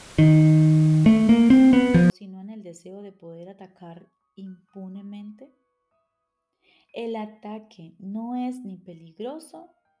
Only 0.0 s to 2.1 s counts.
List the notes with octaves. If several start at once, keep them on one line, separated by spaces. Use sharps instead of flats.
D#3
A3
A#3
C4
B3
F3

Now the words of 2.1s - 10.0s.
sino en el deseo de poder atacar impunemente? El ataque no es ni peligroso